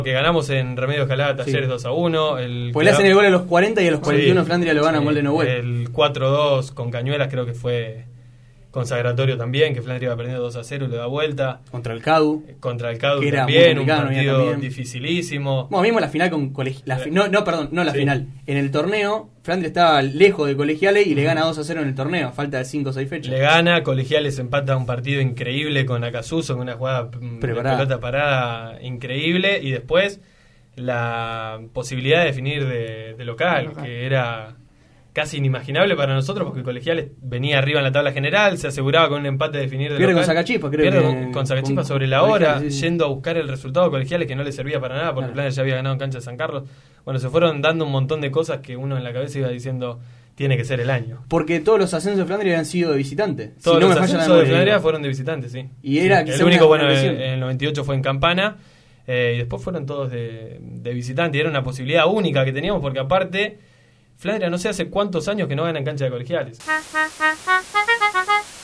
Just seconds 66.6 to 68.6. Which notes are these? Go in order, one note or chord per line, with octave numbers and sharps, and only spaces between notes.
D#4
D#4
D#4
F#4
G#4
A#4
G#4
F#4
G#4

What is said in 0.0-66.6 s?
que ganamos en Remedio Escalada Talleres Sí. 2 a 1. El Pues le hacen el gol a los 40 y a los 41 Sí, Flandria lo gana sí. Molde no vuelve. El 4-2 con Cañuelas creo que fue consagratorio también, que Flandria iba perdiendo 2 a 0 y le da vuelta. Contra el CADU. Contra el Cadu Que era también, un partido también. dificilísimo. Bueno, mismo la final con colegiales. No, no, perdón, no la Sí. final. En el torneo, Flandria estaba lejos de colegiales y le gana 2 a 0 en el torneo. Falta de 5 o 6 fechas. Le gana, Colegiales empata un partido increíble con Acasuso, con una jugada mm, Preparada. de pelota parada increíble y después la posibilidad de definir de, de local, De local. que era casi inimaginable para nosotros porque Colegiales venía arriba en la tabla general, se aseguraba con un empate de definir de Pierde local. con Sacachispa, creo Pierde que- con, con Sacachispa con sobre la hora, Colegiales, sí, sí. yendo a buscar el resultado de Colegiales que no le servía para nada porque Claro. Flanders ya había ganado en cancha de San Carlos. Bueno, se fueron dando un montón de cosas que uno en la cabeza iba diciendo tiene que ser el año. Porque todos los ascensos de Flandria habían sido de visitante. Todos si no los me ascensos de. Flandria fueron de visitantes, sí. Y era Sí. el único, bueno, en el 98 fue en Campana eh, y después fueron todos de, de visitante. Y era una posibilidad única que teníamos porque aparte Flandria no sé hace cuántos años que no gana en cancha de colegiales.